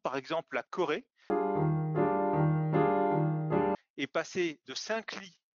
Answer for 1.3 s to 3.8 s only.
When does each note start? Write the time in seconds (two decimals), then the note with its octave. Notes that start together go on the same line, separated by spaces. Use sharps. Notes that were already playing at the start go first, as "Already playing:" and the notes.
Already playing: G3 D4 F4 G#4
1.55 D#3
1.95 G3 D4 F4 G#4
2.33 D#3
2.73 G3 D4 F4 G#4
3.11 D#3
3.50 G3 D4 F4 G#4